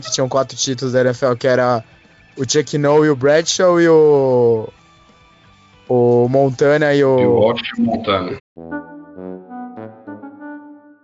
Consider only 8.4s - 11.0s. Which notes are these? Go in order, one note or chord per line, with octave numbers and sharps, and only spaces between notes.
E2
D4
F#2
B3
A2
G#2 D4
C#4
D4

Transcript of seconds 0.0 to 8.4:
Que tinham quatro títulos da NFL, que era o Chuck Noll e o Bradshaw e o. O Montana e o. Bill Walsh e Montana.